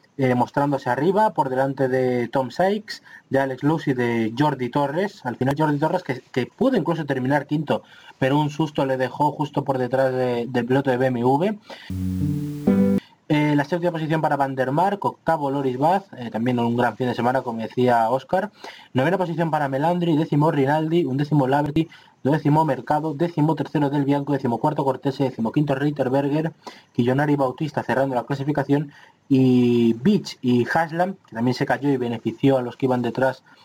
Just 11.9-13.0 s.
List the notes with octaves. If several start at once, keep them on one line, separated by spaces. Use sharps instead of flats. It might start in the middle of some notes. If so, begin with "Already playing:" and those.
Already playing: F#2
D3
G2 G3 B3